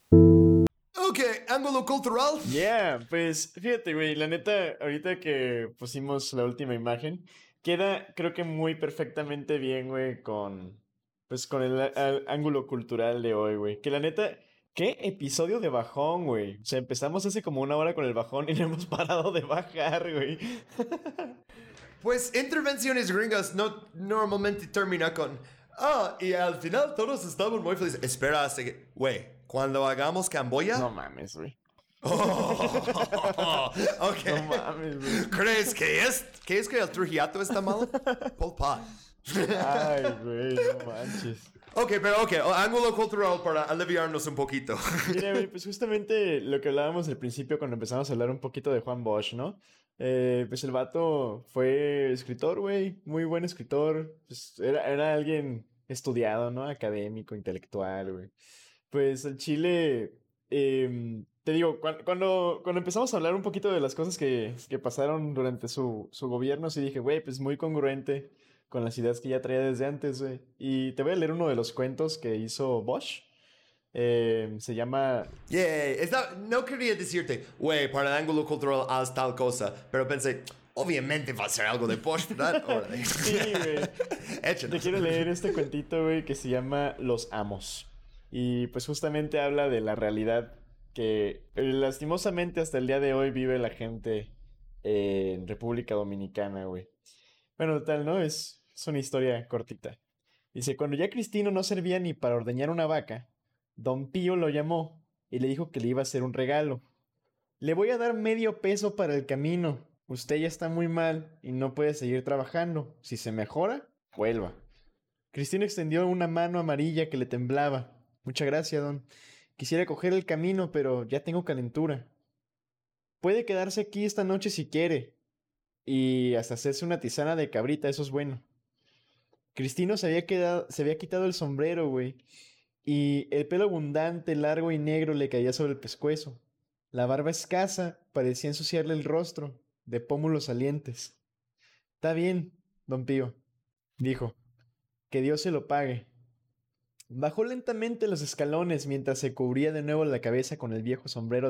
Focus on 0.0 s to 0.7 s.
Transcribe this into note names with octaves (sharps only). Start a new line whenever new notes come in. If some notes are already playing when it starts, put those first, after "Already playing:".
F#2 E3 B3 E4 A4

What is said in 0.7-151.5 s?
Ok, ángulo cultural. Yeah, pues fíjate, güey, la neta, ahorita que pusimos la última imagen, queda creo que muy perfectamente bien, güey, con, pues con el, ángulo cultural de hoy, güey. Que la neta, qué episodio de bajón, güey. O sea, empezamos hace como una hora con el bajón y no hemos parado de bajar, güey. pues intervenciones gringas no normalmente termina con... Ah, y al final todos estaban muy felices. Espera hasta que... Güey, cuando hagamos Camboya. No mames, güey. Oh, ok. No mames, güey. ¿Crees que es? ¿Qué es que el Trujillato está malo? Pol Pot. Ay, güey, no manches. Ok, pero ok, ángulo cultural para aliviarnos un poquito. Mira, güey, pues justamente lo que hablábamos al principio cuando empezamos a hablar un poquito de Juan Bosch, ¿no? Eh, pues el vato fue escritor, güey, muy buen escritor. Pues era, era alguien estudiado, ¿no? Académico, intelectual, güey. Pues el Chile, em, te digo, cuando, cuando empezamos a hablar un poquito de las cosas que, que pasaron durante su, su gobierno, sí dije, güey, pues muy congruente con las ideas que ya traía desde antes, güey. Y te voy a leer uno de los cuentos que hizo Bosch. Em, se llama. Yeah, no quería decirte, güey, para el ángulo cultural haz tal cosa, pero pensé, obviamente va a ser algo de Bosch, ¿verdad? sí, güey. Te quiero leer este cuentito, güey, que se llama Los Amos. Y pues justamente habla de la realidad que eh, lastimosamente hasta el día de hoy vive la gente en República Dominicana, güey. Bueno, tal, ¿no? Es, es una historia cortita. Dice, cuando ya Cristino no servía ni para ordeñar una vaca, don Pío lo llamó y le dijo que le iba a hacer un regalo. Le voy a dar medio peso para el camino. Usted ya está muy mal y no puede seguir trabajando. Si se mejora, vuelva. Cristino extendió una mano amarilla que le temblaba Muchas gracias, don. Quisiera coger el camino, pero ya tengo calentura. Puede quedarse aquí esta noche si quiere. Y hasta hacerse una tisana de cabrita, eso es bueno. Cristino se había, quitado el sombrero, güey. Y el pelo abundante, largo y negro le caía sobre el pescuezo. La barba escasa parecía ensuciarle el rostro, de pómulos salientes. Está bien, don Pío, dijo. Que Dios se lo pague. Bajó lentamente los escalones mientras se cubría de nuevo la cabeza con el viejo sombrero